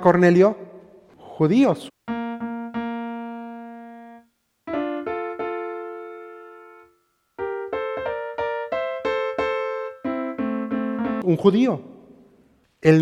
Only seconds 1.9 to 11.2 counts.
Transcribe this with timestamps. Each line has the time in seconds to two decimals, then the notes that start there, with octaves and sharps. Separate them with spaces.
2.08 A#3
2.40 A#3
2.74 A#3
4.67 E4
4.73 D4 F4
5.06 F4 A4
5.39 F4 A4
7.39 G4 A#4
7.73 A4 C5
7.97 C5
8.06 A#4 D5
8.38 A#4 D5
8.72 C5 E5
9.05 A4 C5
9.38 A4 C5
10.04 C4 E4
10.38 A3 C4
10.71 A3 C4
10.98 A#3
11.04 A3 C4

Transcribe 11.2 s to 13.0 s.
un judío el